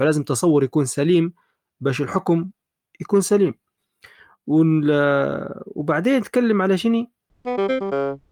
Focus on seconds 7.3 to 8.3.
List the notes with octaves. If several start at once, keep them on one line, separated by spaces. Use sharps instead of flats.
B3
G3
C4
G3
C#3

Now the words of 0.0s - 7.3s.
فلازم تصور يكون سليم باش الحكم يكون سليم. وبعدين نتكلم على شنو؟